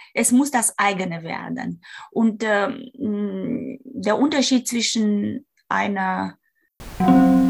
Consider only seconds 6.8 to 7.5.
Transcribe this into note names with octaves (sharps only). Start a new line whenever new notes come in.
F3 F#3 C4